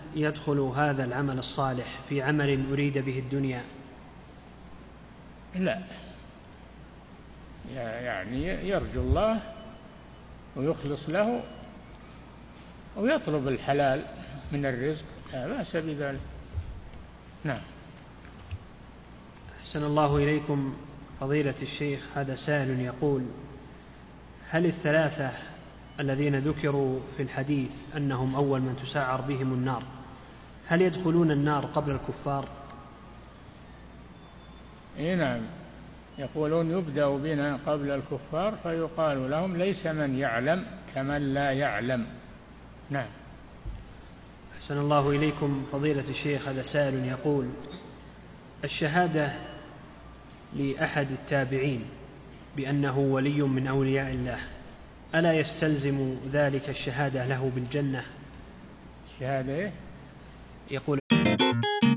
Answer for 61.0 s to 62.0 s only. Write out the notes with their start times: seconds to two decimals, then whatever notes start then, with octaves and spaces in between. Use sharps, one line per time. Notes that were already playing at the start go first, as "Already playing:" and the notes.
61.11 D#2 E3 G3 A#3
61.25 G2 B2 A3 D#4 F4 C5
61.39 C4 F#4 A4 A#4 C5
61.52 A#2
61.63 G#4
61.82 C#3 G#3 A#3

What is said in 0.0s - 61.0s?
يدخل هذا العمل الصالح في عمل أريد به الدنيا؟ لا. يعني يرجو الله ويخلص له ويطلب الحلال من الرزق لا بأس بذلك. نعم. أحسن الله إليكم فضيلة الشيخ هذا سائل يقول هل الثلاثة الذين ذكروا في الحديث أنهم أول من تسعر بهم النار هل يدخلون النار قبل الكفار؟ إيه نعم. يقولون يبدأ بنا قبل الكفار فيقال لهم ليس من يعلم كمن لا يعلم. نعم. أحسن الله إليكم فضيلة الشيخ هذا سائل يقول الشهادة لأحد التابعين بأنه ولي من أولياء الله. ألا يستلزم ذلك الشهادة له بالجنة؟ شهادة إيه؟ يقول